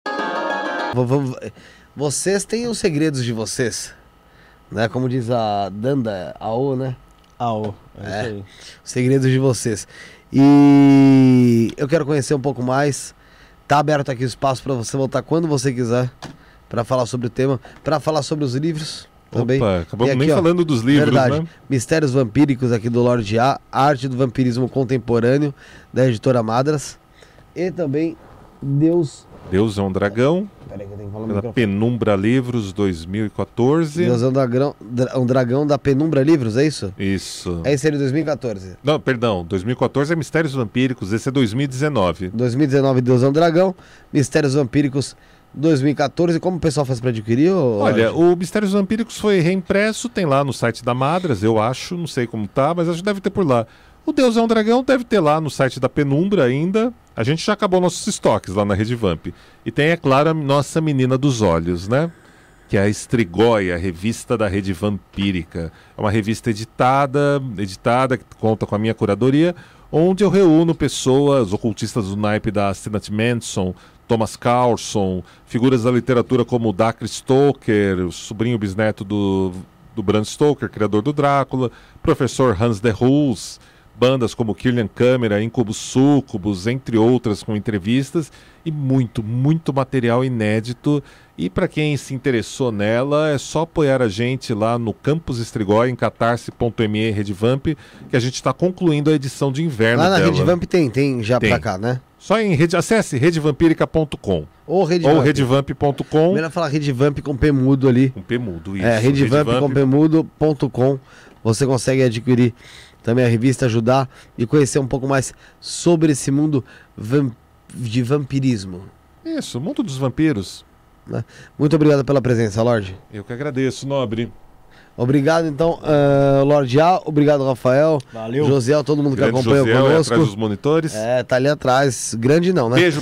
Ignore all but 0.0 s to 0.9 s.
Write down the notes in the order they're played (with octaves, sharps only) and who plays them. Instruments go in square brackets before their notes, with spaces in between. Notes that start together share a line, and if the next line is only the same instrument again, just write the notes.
[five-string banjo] C4 D4 G#4 C#5
F3 A3 B3 C4
D#4 F4 C#5
A4 G#5
C4 F4 G4
F3 D#4 G#4 E5